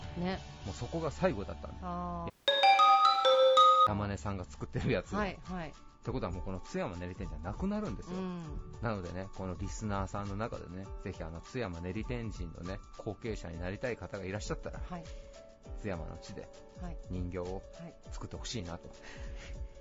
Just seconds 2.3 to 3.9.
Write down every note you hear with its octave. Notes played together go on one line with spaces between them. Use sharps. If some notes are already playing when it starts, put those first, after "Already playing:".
C#5
G5
D#6
E6
C5
D#6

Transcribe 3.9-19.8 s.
山根さんが作ってるやつ、はい。はい。ってことはもうこの津山練り天神はなくなるんですよ、うん。なのでね、このリスナーさんの中でね、ぜひあの津山練り天神のね、後継者になりたい方がいらっしゃったら、はい。津山の地ではい。人形をはい。作ってほしいなと。